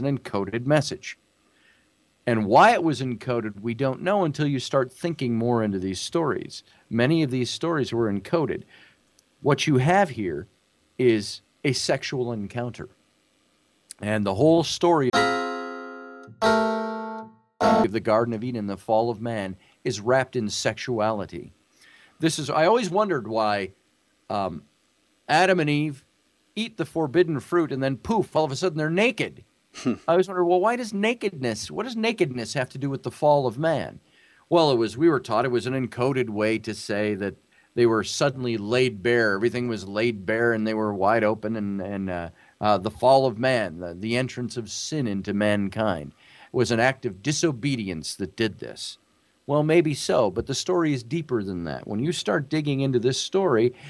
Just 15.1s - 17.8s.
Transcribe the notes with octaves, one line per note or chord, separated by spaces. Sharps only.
C4 F4 G#4 A#5 B5
A3 G4 A#4
F2 G#2 A3 A#3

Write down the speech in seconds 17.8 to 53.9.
of the Garden of Eden, the fall of man, is wrapped in sexuality. This is, I always wondered why um, Adam and Eve eat the forbidden fruit and then poof, all of a sudden they're naked. I always wondered, well, why does nakedness, what does nakedness have to do with the fall of man? Well, it was, we were taught it was an encoded way to say that they were suddenly laid bare. Everything was laid bare and they were wide open and, and uh, uh, the fall of man, the, the entrance of sin into mankind, It was an act of disobedience that did this. Well, maybe so, but the story is deeper than that. When you start digging into this story